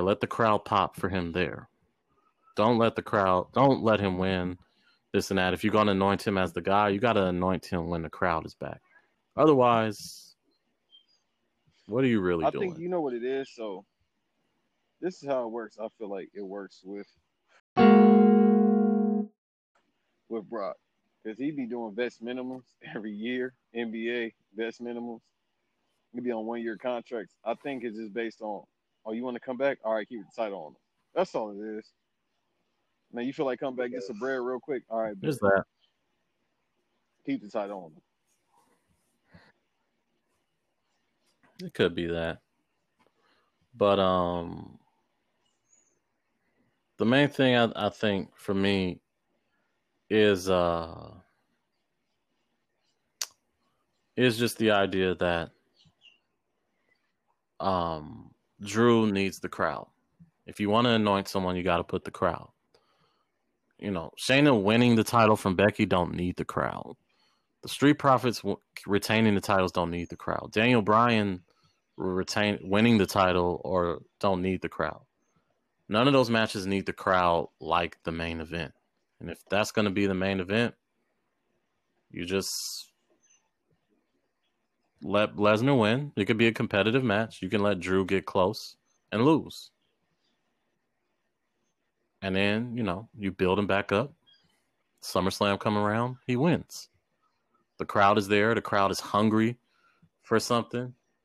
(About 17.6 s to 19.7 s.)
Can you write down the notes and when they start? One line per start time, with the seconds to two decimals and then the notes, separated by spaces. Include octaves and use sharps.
17.77 G#3 A#3 F#4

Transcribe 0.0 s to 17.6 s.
Let the crowd pop for him there. Don't let the crowd. Don't let him win this and that. If you're going to anoint him as the guy, you got to anoint him when the crowd is back. Otherwise, what are you really I doing? I think you know what it is. So this is how it works. I feel like it works with